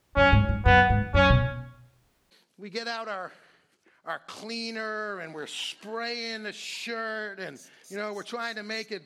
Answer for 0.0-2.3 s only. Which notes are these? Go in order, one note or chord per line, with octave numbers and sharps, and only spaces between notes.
F#2 C#4
G#2
G#2
F#2 B3
G#2
F#2 C#4
B2